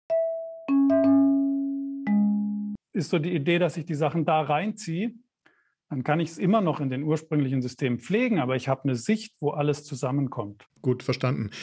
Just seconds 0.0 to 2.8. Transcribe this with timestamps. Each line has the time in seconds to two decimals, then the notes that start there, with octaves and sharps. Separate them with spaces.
0.10 E5
0.68 C#4
0.90 E5
1.04 C#4
2.07 G#3